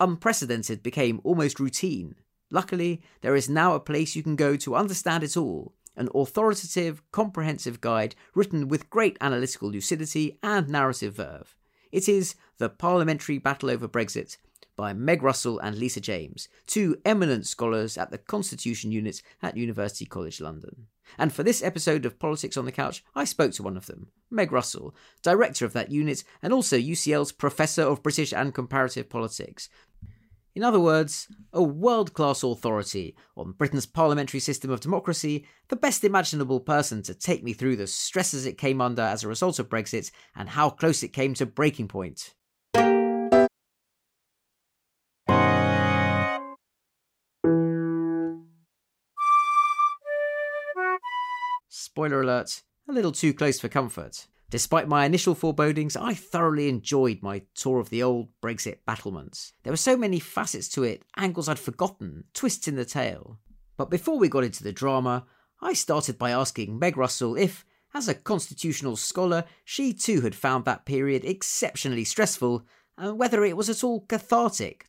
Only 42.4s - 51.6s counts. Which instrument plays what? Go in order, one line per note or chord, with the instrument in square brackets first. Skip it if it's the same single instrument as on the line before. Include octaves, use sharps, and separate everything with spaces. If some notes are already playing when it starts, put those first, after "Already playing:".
[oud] A#3 G4
[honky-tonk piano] B3 G4 E5
[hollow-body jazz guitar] G2 B2 D#3 [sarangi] C#4 [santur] C5 [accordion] D#5 F#5
[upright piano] E3
[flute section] D6
D5
F#4
B5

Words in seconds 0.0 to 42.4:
unprecedented became almost routine. Luckily, there is now a place you can go to understand it all an authoritative, comprehensive guide written with great analytical lucidity and narrative verve. It is The Parliamentary Battle Over Brexit by Meg Russell and Lisa James, two eminent scholars at the Constitution Unit at University College London. And for this episode of Politics on the Couch, I spoke to one of them, Meg Russell, director of that unit and also UCL's Professor of British and Comparative Politics. In other words, a world class authority on Britain's parliamentary system of democracy, the best imaginable person to take me through the stresses it came under as a result of Brexit and how close it came to breaking point.